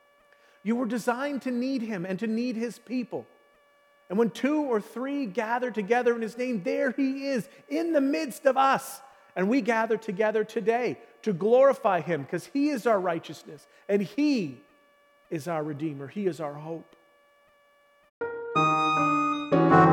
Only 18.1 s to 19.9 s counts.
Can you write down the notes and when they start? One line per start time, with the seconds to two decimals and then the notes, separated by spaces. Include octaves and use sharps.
18.21 A#4
18.56 D#3 D#6
18.97 D4 D6
19.52 E3 C#4 F#4
19.71 G1 E3 C4 F#4 A4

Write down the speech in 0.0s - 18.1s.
You were designed to need him and to need his people. And when two or three gather together in his name, there he is in the midst of us. And we gather together today to glorify him because he is our righteousness and he is our Redeemer. He is our hope.